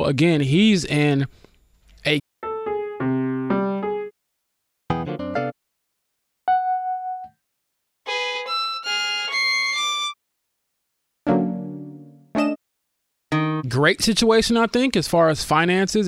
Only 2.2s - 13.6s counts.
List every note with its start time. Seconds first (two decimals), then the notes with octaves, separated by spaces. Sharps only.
2.43 A4
2.66 G#4
3.00 C3
3.50 G3
3.83 G#4
4.90 B1 E2 E3 B3 G#4 G5
5.06 D3 F3 F#3 A#3
5.19 F#2 C4 D4
5.35 C3 B3 D4 A4 D5 F5
6.48 F#5
8.07 G#4 B4
8.48 E6
8.84 G#4 F6
9.30 C#6 C7
9.74 D6
11.27 D3 F#3 A#3 C#4 D4
12.35 A3 C#4 D4 D#5 E7
13.32 D#3